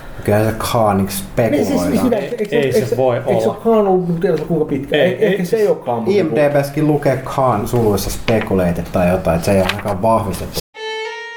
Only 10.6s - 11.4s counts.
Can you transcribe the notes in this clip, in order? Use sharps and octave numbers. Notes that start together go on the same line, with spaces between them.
A4
A#4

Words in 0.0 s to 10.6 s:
Kyllä se Khaaniksi Niin, siis, siis, spekuloidaan. mitä, eikö, Ei eikö, se voi eikö se olla. olekaan ollut, tiedätkö kuinka pitkä? Ei, Ei, ei, ehkä se ei olekaan. IMDBskin lukee Khan suluissa speculated tai jotain, että se ei ole ainakaan vahvistettu.